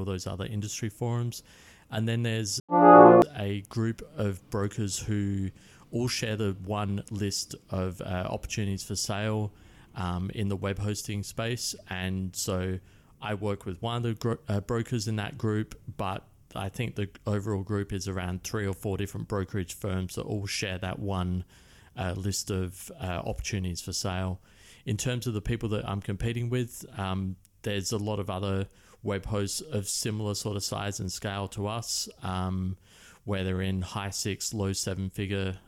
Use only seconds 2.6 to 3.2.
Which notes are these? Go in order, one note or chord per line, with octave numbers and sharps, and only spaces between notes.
F3 D4
G#4
A#2 F#4
F4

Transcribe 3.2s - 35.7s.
a group of brokers who all share the one list of uh, opportunities for sale um, in the web hosting space. And so I work with one of the gro- uh, brokers in that group, but I think the overall group is around three or four different brokerage firms that all share that one uh, list of uh, opportunities for sale. In terms of the people that I'm competing with, um, there's a lot of other web hosts of similar sort of size and scale to us, um, where they're in high six, low seven figure